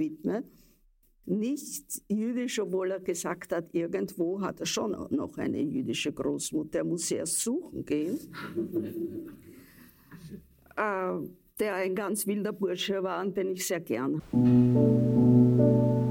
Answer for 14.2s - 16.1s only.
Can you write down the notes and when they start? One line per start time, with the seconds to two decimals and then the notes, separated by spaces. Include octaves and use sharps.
14.33 B2
14.75 A3 D4
15.16 B2
15.58 A3 D4